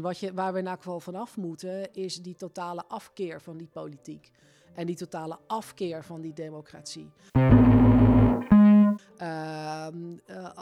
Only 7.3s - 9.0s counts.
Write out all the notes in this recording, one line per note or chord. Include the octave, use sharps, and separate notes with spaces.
C3
G#1 A2 B3 C4
G#3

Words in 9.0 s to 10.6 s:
Eh,